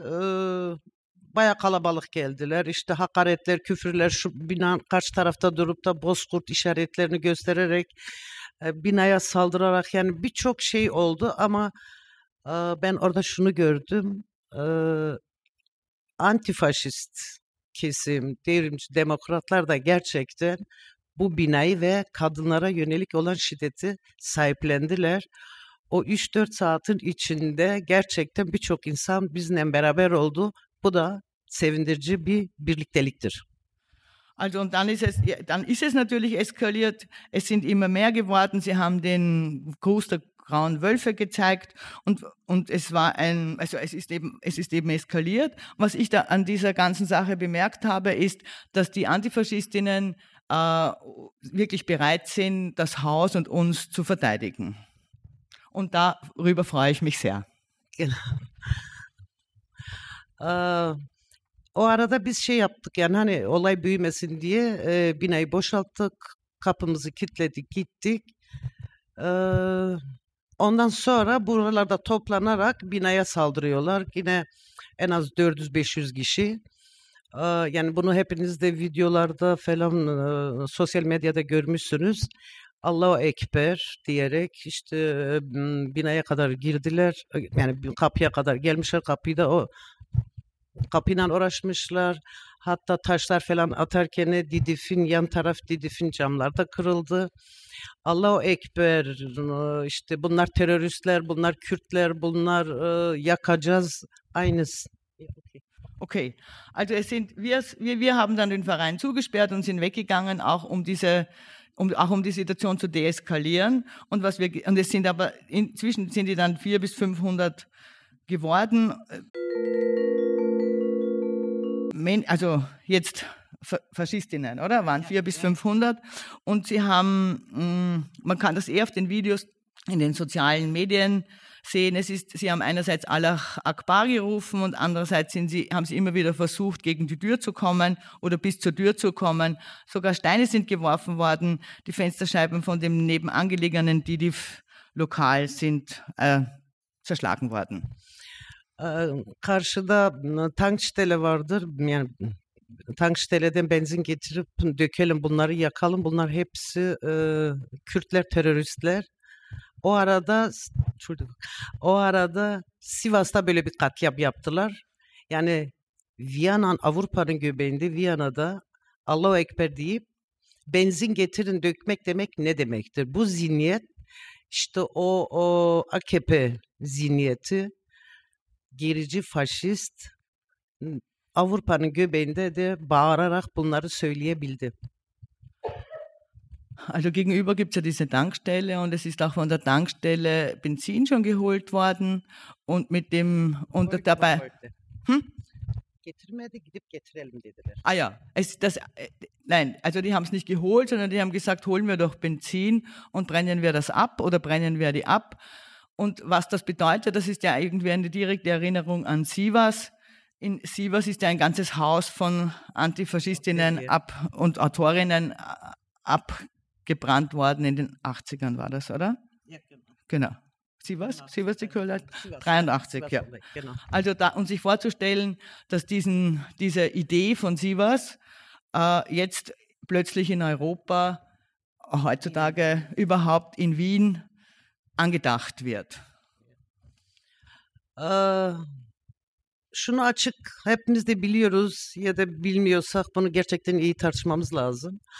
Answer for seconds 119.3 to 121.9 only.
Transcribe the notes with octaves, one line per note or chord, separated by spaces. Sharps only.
F4 B4
A3 A#4
B4
A#4
A3 B4
C#4 A#4
F4
A3
A3 B4
C#4
F4
A3
A3
C#4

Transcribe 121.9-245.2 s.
also jetzt Faschistinnen, oder? Waren vier bis 500 und sie haben, man kann das eher auf den Videos in den sozialen Medien sehen. Es ist, sie haben einerseits Allah Akbar gerufen und andererseits sind sie, haben sie immer wieder versucht, gegen die Tür zu kommen oder bis zur Tür zu kommen. Sogar Steine sind geworfen worden. Die Fensterscheiben von dem nebenangelegenen Didiv-Lokal sind äh, zerschlagen worden. Karşıda tank şitele vardır. Yani tank şiteleden benzin getirip dökelim bunları yakalım. Bunlar hepsi e, Kürtler, teröristler. O arada o arada Sivas'ta böyle bir katliam yaptılar. Yani Viyana Avrupa'nın göbeğinde Viyana'da Allahu Ekber deyip benzin getirin dökmek demek ne demektir? Bu zihniyet işte o, o AKP zihniyeti gerici faşist Avrupa'nın göbeğinde de bağırarak bunları söyleyebildi. Also gegenüber gibt's ja diese Tankstelle und es ist auch von der Tankstelle Benzin schon geholt worden und mit dem und Heute, dabei. Hm? Getirmedi gidip getirelim dediler. Ah ja, es, das, äh, nein, also die haben es nicht geholt, sondern die haben gesagt, holen wir doch Benzin und brennen wir das ab oder brennen wir die ab. Und was das bedeutet, das ist ja irgendwie eine direkte Erinnerung an Sivas. In Sivas ist ja ein ganzes Haus von Antifaschistinnen Okay, ab und Autorinnen äh, abgebrannt worden in den 80ern war das, oder? Ja, genau. Genau. Sivas? Sivas die Köhler? Sivas. 83, Sivas ja. Genau. Also da, und sich vorzustellen, dass diesen, diese Idee von Sivas äh, jetzt plötzlich in Europa, heutzutage überhaupt in Wien angedacht wird. Ee, şunu açık hepimiz de biliyoruz ya da bilmiyorsak bunu gerçekten iyi tartışmamız lazım.